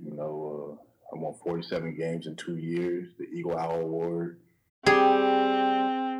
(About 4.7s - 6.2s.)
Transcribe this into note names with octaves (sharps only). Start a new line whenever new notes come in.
G3 C4 G4 G#4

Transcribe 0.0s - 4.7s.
You know, uh, I won 47 games in two years, the Eagle Owl Award,